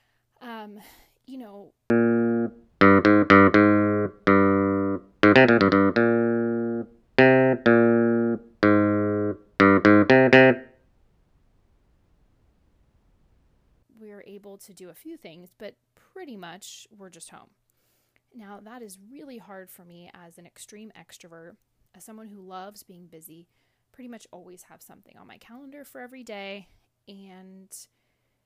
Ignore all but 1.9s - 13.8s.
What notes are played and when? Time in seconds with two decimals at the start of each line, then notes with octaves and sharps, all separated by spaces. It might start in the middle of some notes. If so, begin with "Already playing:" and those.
Already playing: A#2
2.81 G2
3.05 G#2
3.30 G2
3.54 G#2
4.27 G2
5.23 G#2
5.36 C3
5.48 A#2
5.61 G2
5.72 G2
5.96 A#2
7.19 C3
7.66 A#2
8.63 G#2
9.60 G2
9.85 G#2
10.10 C3
10.33 C3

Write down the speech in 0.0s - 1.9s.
Um, you know,